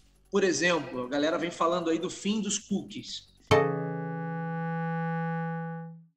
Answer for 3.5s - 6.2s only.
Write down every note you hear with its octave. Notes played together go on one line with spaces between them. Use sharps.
C#3 E3 A4 D#5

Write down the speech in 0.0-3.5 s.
Por exemplo, a galera vem falando aí do fim dos cookies.